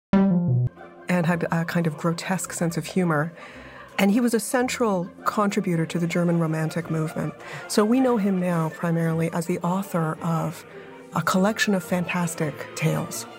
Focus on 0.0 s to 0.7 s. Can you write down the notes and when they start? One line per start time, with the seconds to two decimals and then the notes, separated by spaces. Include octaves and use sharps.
0.13 G3
0.31 F3
0.48 B2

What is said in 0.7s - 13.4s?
and had a kind of grotesque sense of humor. And he was a central contributor to the German Romantic movement. So we know him now primarily as the author of a collection of fantastic tales.